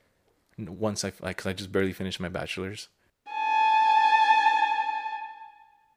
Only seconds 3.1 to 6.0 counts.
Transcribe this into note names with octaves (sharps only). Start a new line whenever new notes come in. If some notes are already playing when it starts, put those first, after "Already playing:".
G#5 A5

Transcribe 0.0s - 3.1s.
once i like because i just barely finished my bachelor's